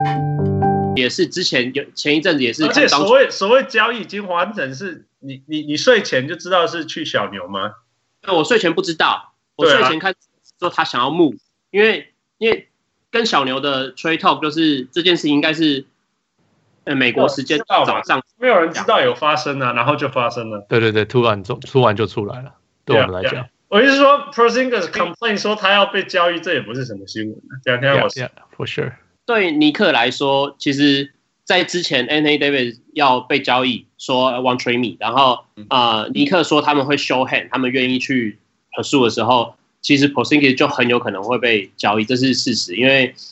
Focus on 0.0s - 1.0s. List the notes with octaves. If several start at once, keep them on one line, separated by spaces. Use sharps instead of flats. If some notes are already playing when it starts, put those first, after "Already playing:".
Already playing: D3 G5
D3
G2
G2 G5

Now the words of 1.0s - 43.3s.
也是之前有前一阵子也是，而且所谓所谓交易已经完成，是你你你睡前就知道是去小牛吗？我睡前不知道，我睡前看。说他想要 move，因为因为 跟小牛的 trade talk 就是这件事情应该是，呃，美国时间早上没有人知道有发生啊，然后就发生了。对对对，突然就突然就出来了。对我们来讲，我意思说 Porzingis complain 说他要被交易，这也不是什么新闻。啊。两天我 yeah, yeah, for sure。对尼克来说，其实 在之前，Anthony Davis 要被交易，说 want trade me，然后呃，尼克说他们会 show hand，他们愿意去 pursue 的时候，其实 Porzingis 就很有可能会被交易，这是事实，因为。